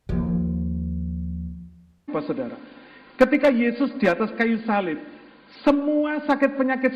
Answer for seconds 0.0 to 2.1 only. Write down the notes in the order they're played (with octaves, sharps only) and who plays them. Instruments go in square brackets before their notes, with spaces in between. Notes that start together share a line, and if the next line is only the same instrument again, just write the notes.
[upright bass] D#2 F3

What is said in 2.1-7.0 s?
apa saudara? Ketika Yesus di atas kayu salib, semua sakit penyakit